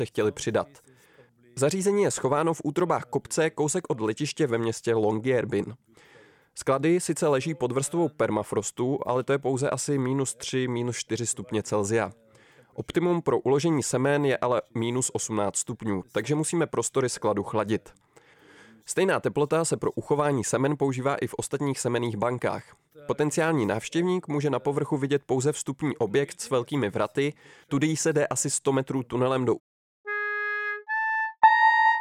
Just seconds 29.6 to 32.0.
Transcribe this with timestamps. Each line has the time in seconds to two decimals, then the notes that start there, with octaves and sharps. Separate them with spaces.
30.07 G#4
30.89 A5
31.43 A5 A#5